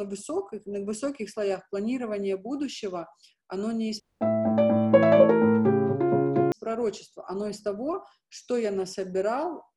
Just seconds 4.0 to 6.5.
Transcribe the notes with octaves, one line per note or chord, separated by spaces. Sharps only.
A2 E5
A2
D5
A2
E3 C#5
E5
D5
A3 C#5
A#4
A2
C#3 G4
C#3
F4
C#3
C#3 F4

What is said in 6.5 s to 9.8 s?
пророчества, оно из того, что я насобирал